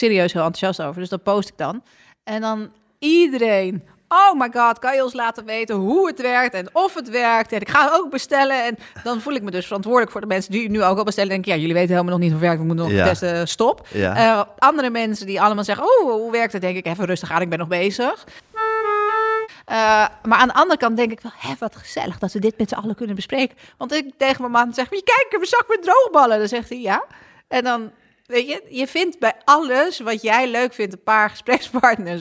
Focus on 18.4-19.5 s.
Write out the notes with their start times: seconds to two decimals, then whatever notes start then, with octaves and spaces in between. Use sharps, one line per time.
18.56 A4
18.83 G#4
19.09 A4